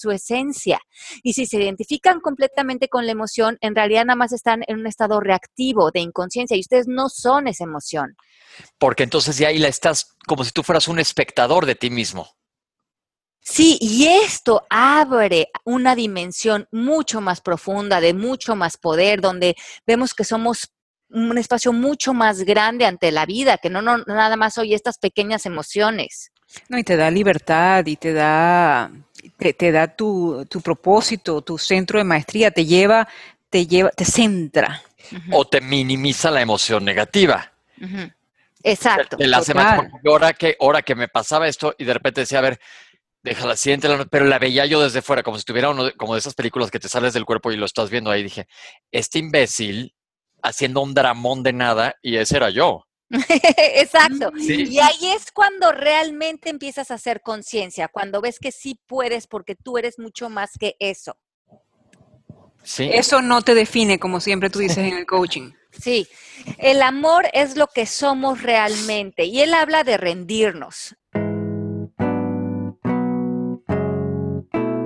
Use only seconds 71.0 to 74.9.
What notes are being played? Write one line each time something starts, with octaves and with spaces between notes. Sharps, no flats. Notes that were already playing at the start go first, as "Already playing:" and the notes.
G#2 E3 G#3
G#2 F#3 B3 D4
B2 F#3 B3
F#2 C#3 G#3
B2 A3 E4